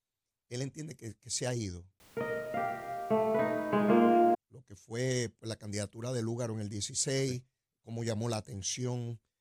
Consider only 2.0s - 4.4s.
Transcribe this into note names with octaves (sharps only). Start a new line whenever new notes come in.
A#4 D#5
G4 F5
A3
D#4 B4
G#3
A#3 F4